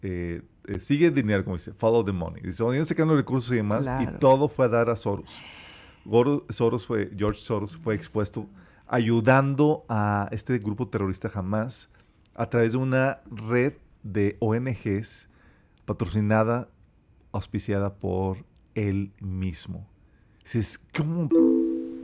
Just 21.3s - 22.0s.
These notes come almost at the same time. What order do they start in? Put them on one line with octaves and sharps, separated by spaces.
E4 B4 C4 A4